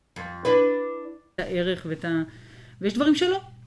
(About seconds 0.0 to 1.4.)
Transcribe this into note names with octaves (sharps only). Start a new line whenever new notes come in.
F2
D4 E4 B4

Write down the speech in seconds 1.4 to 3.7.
הערך ואת ה... ויש דברים שלא,